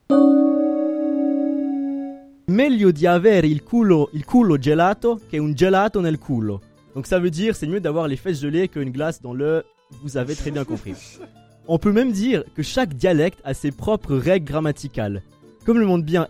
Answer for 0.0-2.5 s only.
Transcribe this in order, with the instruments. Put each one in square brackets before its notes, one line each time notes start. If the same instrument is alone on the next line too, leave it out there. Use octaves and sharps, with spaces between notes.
[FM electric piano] C#4 C#5 F#5 [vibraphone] D#4 D5